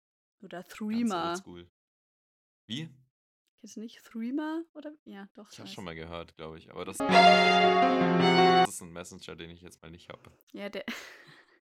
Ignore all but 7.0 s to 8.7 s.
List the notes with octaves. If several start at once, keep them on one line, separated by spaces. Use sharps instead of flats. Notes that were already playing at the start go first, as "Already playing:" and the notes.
Already playing: C#4 G#4 D#5
F#3 F5
D#5
G#4
F#4
C4
F3
C3 F#5
F#4